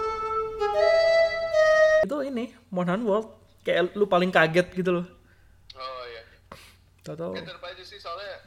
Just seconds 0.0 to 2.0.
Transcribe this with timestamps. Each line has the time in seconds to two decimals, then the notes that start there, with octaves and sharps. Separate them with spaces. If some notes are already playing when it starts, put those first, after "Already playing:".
Already playing: A4
0.59 G#4
0.74 D#5
0.80 E5
1.52 D#5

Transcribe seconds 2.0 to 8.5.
tuh ini Monhan World kayak lu paling kaget gitu loh. oh iya Tahu-tahu. Kayak tetep aja sih soalnya